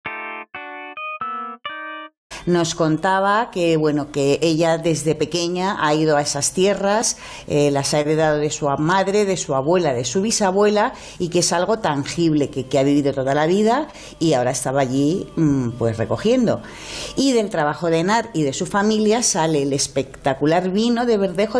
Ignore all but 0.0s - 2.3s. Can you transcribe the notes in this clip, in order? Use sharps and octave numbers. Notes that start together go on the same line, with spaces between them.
A3 D#4 F4 G4 A4
D4 F#4
D#5
A#3 B3 E6
D#4 D5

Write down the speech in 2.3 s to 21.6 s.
nos contaba que bueno que ella desde pequeña ha ido a esas tierras, eh, las ha heredado de su madre, de su abuela, de su bisabuela y que es algo tangible que, que ha vivido toda la vida y ahora estaba allí mm, pues recogiendo. Y del trabajo de Enar y de su familia sale el espectacular vino de verdejo